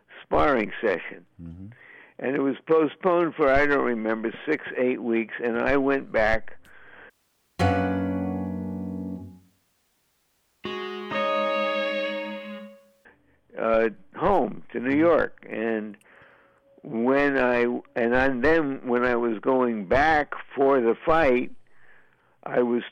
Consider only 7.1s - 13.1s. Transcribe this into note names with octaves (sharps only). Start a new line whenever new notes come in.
F#2 A#3 C#4 D4 B4 F#5
G#3 F#4
D#4 C#5 D#5 D#6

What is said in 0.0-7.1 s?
sparring session, and it was postponed for I don't remember six eight weeks, and I went back